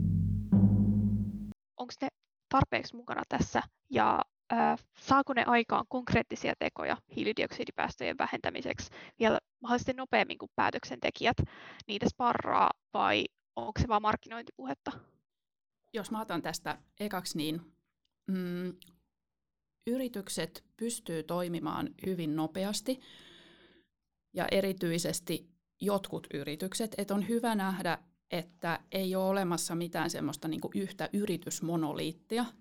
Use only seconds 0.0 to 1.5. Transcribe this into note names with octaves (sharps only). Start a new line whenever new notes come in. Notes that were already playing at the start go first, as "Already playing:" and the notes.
Already playing: G1 G2 E3 G#3
G#1 G#2 D#3 G3